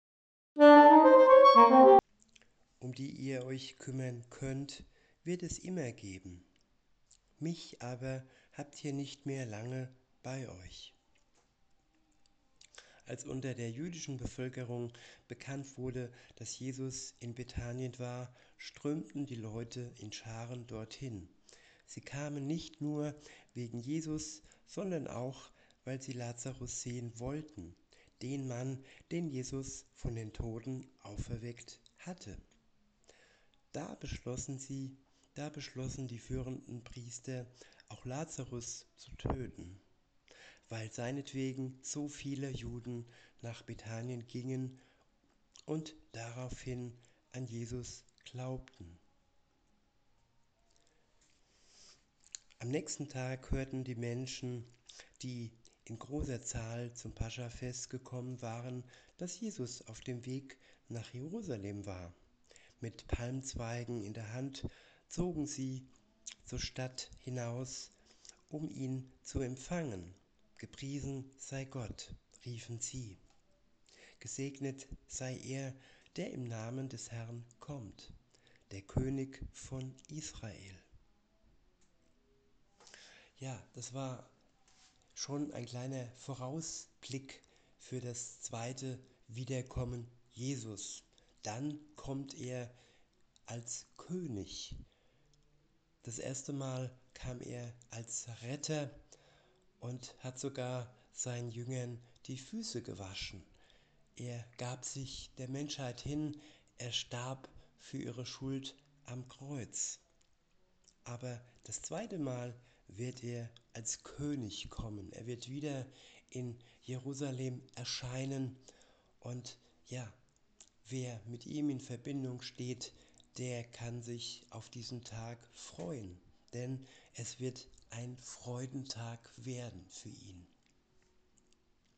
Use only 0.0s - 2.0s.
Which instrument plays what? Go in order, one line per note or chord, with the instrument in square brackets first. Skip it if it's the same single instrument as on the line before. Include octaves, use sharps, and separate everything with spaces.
[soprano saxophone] D4
A5
D#4
C5
C5
C#5
C#6
A#3
C4
G4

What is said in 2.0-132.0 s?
um die ihr euch kümmern könnt, wird es immer geben. Mich aber habt ihr nicht mehr lange bei euch. Als unter der jüdischen Bevölkerung bekannt wurde, dass Jesus in Bethanien war, strömten die Leute in Scharen dorthin. Sie kamen nicht nur wegen Jesus, sondern auch, weil sie Lazarus sehen wollten, den Mann, den Jesus von den Toten auferweckt hatte. Da beschlossen sie, da beschlossen die führenden Priester, auch Lazarus zu töten, weil seinetwegen so viele Juden nach Bethanien gingen und daraufhin an Jesus glaubten. Am nächsten Tag hörten die Menschen, die in großer Zahl zum Paschafest gekommen waren, dass Jesus auf dem Weg nach Jerusalem war. Mit Palmzweigen in der Hand zogen sie zur Stadt hinaus, um ihn zu empfangen. Gepriesen sei Gott, riefen sie. Gesegnet sei er, der im Namen des Herrn kommt, der König von Israel. Ja, das war schon ein kleiner Vorausblick für das zweite Wiederkommen Jesus. Dann kommt er als König. Das erste Mal kam er als Retter und hat sogar seinen Jüngern die Füße gewaschen. Er gab sich der Menschheit hin, er starb für ihre Schuld am Kreuz. Aber das zweite Mal wird er als König kommen. Er wird wieder in Jerusalem erscheinen und ja, wer mit ihm in Verbindung steht, der kann sich auf diesen Tag freuen, denn es wird ein Freudentag werden für ihn.